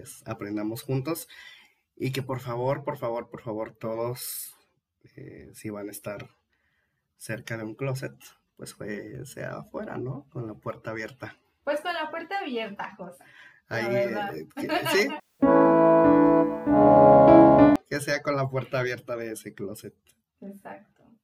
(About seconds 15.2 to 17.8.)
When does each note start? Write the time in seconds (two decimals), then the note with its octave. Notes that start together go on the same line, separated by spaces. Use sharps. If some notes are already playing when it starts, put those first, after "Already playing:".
15.42 E3 A3 C#4 E4 B4
16.04 D4
16.66 E2 C#3 G#3 C#4 D4
17.28 E4
17.58 D4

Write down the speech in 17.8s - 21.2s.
que sea con la puerta abierta de ese closet. Exacto.